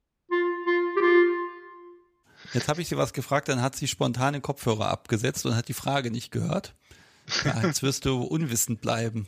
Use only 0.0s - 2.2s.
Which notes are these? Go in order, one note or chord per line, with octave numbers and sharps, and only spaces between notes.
F4
F4
G4
F4